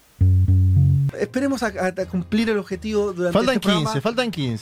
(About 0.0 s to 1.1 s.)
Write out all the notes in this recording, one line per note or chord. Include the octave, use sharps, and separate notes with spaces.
F#2
F#2
C#3